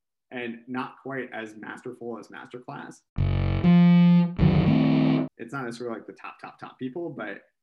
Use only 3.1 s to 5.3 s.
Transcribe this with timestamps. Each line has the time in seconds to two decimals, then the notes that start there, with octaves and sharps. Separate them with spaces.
3.18 F#1
3.64 F3
4.39 F#1 D2 D#3 F#3
4.66 D#3 A3 C4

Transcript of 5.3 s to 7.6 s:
It's not necessarily like the top, top, top people, but